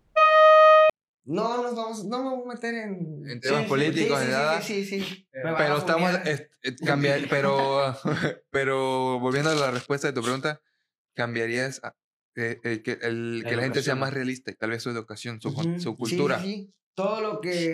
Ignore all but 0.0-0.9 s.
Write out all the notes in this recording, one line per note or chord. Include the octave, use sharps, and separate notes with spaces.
D#5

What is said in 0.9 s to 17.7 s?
no nos vamos, no me voy a meter en... En temas políticos, sí, ni sí, nada. Sí, sí, sí. Pero estamos, eh, cambiar, pero, pero volviendo a la respuesta de tu pregunta, cambiarías a- eh, eh, que, el, La que la gente sea más realista y tal vez su educación, su, sí, cultura. Sí, sí. Todo lo que...